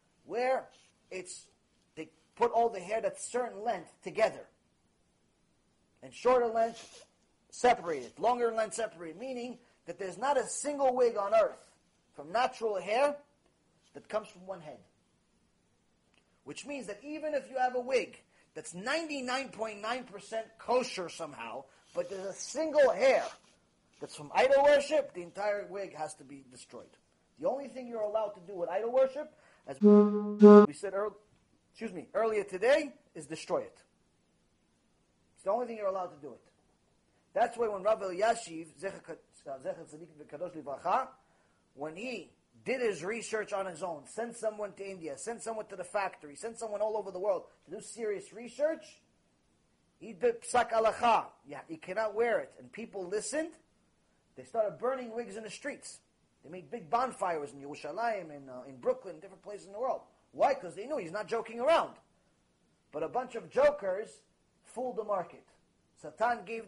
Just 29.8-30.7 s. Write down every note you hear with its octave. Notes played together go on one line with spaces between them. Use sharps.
G#3
G#3